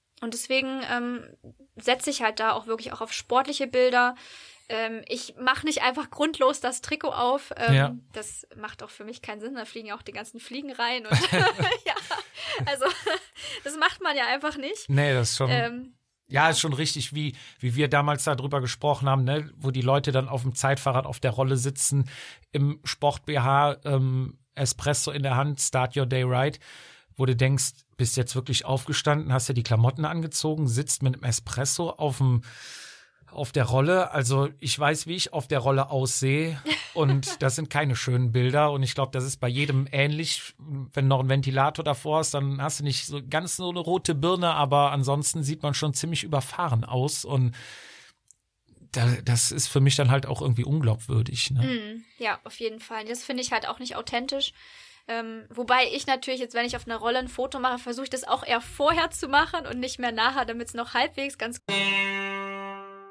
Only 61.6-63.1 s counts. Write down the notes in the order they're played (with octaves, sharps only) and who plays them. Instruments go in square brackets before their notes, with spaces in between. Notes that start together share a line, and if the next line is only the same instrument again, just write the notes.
[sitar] G3